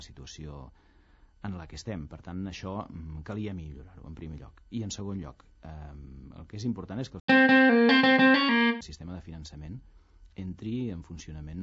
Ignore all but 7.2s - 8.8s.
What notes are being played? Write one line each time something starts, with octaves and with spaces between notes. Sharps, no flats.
C4
C4
A#3
C4
C4
C4
C#4
A#3